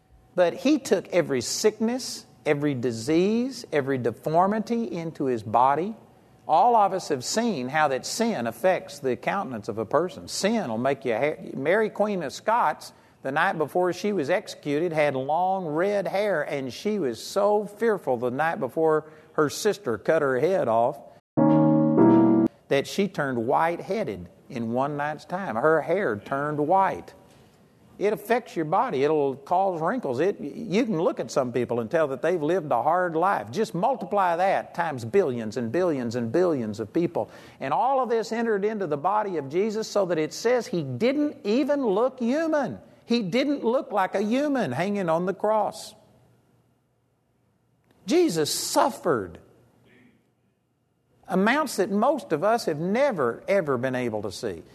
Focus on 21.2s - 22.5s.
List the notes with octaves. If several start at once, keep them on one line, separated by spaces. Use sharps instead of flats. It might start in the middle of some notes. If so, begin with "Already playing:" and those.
D#3 A#3 C#4
B2 G3 A#3 E4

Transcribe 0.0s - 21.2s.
But he took every sickness, every disease, every deformity into his body. All of us have seen how that sin affects the countenance of a person. Sin will make you. Mary Queen of Scots the night before she was executed, had long red hair, and she was so fearful the night before her sister cut her head off